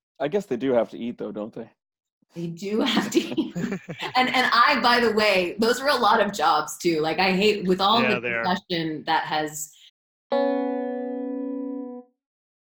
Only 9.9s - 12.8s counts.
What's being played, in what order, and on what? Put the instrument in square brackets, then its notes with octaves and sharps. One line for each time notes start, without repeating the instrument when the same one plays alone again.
[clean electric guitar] B3 [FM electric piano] C#4